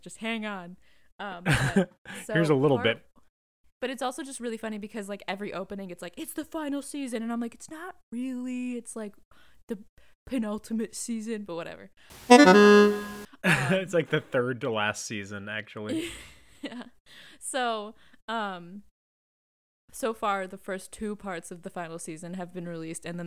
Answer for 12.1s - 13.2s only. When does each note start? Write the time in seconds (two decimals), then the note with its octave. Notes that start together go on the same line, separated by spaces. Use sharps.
12.30 B3
12.38 D4
12.46 F#3
12.53 G#3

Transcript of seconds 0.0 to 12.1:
Just hang on. Um, So Here's a little part- bit. But it's also just really funny because like every opening, it's like it's the final season, and I'm like, it's not really. It's like the penultimate season, but whatever.